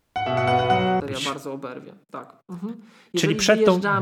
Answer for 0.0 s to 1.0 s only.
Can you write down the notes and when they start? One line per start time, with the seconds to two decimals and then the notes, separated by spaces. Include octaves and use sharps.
0.16 F#5
0.26 B2 E5
0.37 F#5
0.47 B3 F#5
0.59 F#5
0.70 F#3 F#5